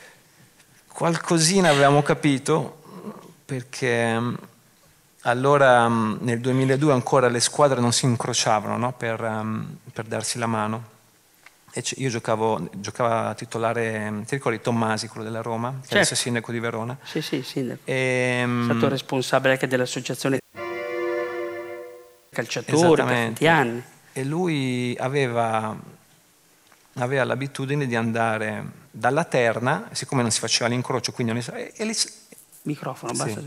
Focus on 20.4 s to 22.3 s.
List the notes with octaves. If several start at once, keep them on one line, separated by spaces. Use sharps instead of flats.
F4 F#4 B4 D5 F5